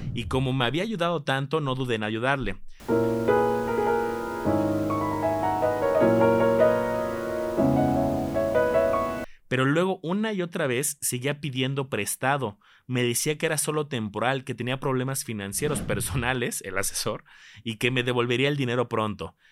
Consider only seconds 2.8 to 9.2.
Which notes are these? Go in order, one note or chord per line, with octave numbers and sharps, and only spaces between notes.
A#2 A#3 C#4 E4 A#4
G#4 B4
A#4
G#4
A#4
G#2 D#3 G#3 C#4 E4
C#6
B5
A#5
E5 G#5
F#5 A#5
B4 D#5
A#4 C#5
D#5
A#2 F#3 C#4 E4 A#4 C#5
A#4 C#5
A#4 C#5
B4 D#5
F#1 E2 C#3 E3 G#3 C#5 E5
D#5 F#5
C#5 E5
C#5 E5
B4 D#5
C#5 E5
C#6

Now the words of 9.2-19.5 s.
Pero luego una y otra vez seguía pidiendo prestado. Me decía que era solo temporal, que tenía problemas financieros personales, el asesor, y que me devolvería el dinero pronto.